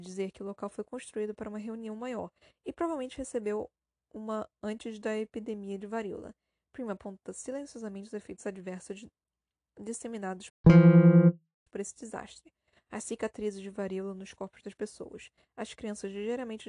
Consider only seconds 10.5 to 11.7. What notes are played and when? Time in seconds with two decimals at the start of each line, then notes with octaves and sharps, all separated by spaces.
10.66 E3 F3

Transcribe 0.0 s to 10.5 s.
dizer que o local foi construído para uma reunião maior e provavelmente recebeu uma antes da epidemia de varíola. Prima aponta silenciosamente os efeitos adversos disseminados